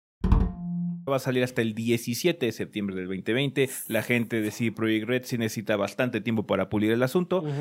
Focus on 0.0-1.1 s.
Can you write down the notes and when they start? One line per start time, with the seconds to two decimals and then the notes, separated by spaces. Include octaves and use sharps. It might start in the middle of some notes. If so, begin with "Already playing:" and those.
0.24 F3
0.32 D#3
0.40 F3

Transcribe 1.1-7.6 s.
va a salir hasta el 17 de septiembre del 2020. La gente de CD Projekt Red sí necesita bastante tiempo para pulir el asunto.